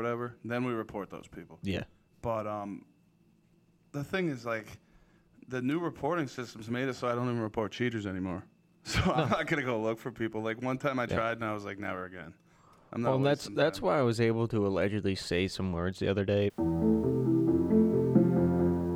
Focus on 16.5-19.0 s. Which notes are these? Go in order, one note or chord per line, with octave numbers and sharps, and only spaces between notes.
E2
A3
C3
E3
F2
A3
C3
F3
F2
F2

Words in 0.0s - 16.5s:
whatever, then we report those people. yeah, But um, the thing is, like, the new reporting systems made it so I don't even report cheaters anymore. So I'm not gonna go look for people. Like one time I Yeah. tried and I was like, never again. I'm not. Well, that's that's why I was able to allegedly say some words the other day